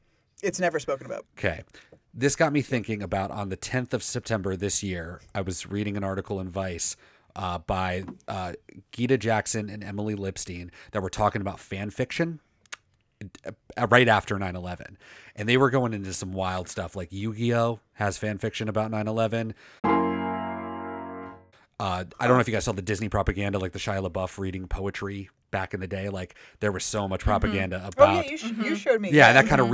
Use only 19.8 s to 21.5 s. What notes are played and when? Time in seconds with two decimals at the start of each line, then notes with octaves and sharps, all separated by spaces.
19.84 F#2 A#3 E4 G#5 C6